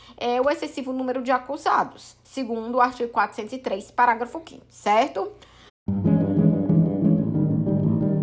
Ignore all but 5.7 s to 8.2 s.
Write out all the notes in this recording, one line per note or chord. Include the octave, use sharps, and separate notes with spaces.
G2
E3 G#3 C#4
G2
E3 G#3 C#4
G2
E3 G#3 C#4
G2
E3 G#3 C#4
A1
G#2 D#3 G3
A1
G#2 D#3 G3
A1
D#3 G3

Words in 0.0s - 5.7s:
é o excessivo número de acusados, segundo o artigo 403, parágrafo 5 certo?